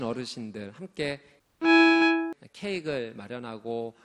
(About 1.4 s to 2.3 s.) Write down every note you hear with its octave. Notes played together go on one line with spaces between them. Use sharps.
E4 G#5